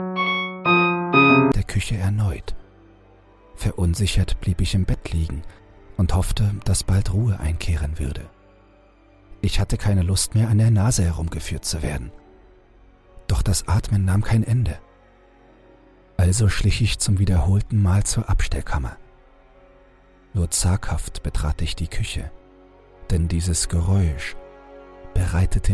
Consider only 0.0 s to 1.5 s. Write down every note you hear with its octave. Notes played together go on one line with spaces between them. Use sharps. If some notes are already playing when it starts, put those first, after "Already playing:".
Already playing: F#3
C#6
F3 D#6
C#3 D#6
C3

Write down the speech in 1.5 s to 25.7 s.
der Küche erneut. Verunsichert blieb ich im Bett liegen und hoffte, dass bald Ruhe einkehren würde. Ich hatte keine Lust mehr, an der Nase herumgeführt zu werden. Doch das Atmen nahm kein Ende. Also schlich ich zum wiederholten Mal zur Abstellkammer. Nur zaghaft betrat ich die Küche, denn dieses Geräusch bereitete